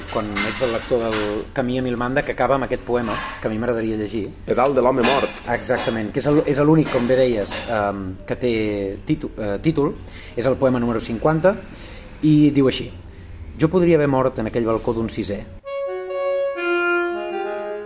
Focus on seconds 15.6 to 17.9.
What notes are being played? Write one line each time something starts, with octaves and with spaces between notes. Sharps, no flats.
C#5
F#4
C#5
F4
G#3
G4
G#3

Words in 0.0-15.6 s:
quan ets el lector del Camí a Milmanda que acaba amb aquest poema que a mi m'agradaria llegir. Pedal de l'home mort. Exactament, que és l'únic, com bé deies, um, que té títol, uh, títol. És el poema número 50 i diu així Jo podria haver mort en aquell balcó d'un sisè,